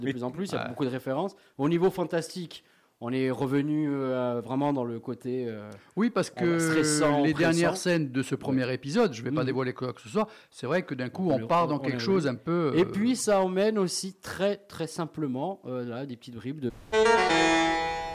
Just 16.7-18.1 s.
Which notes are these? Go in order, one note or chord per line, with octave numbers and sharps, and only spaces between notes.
A3
A#3
F#3
E3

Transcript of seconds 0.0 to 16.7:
de plus en plus. Il y a beaucoup de références. Au niveau fantastique, on est revenu euh, vraiment dans le côté. euh, Oui, parce que stressant, les pressant. dernières scènes de ce premier épisode, je ne vais pas Mhm. dévoiler quoi que ce soit, c'est vrai que d'un coup, On part dans on quelque chose un peu. Et euh, puis ça emmène aussi très très simplement euh, là, des petites bribes de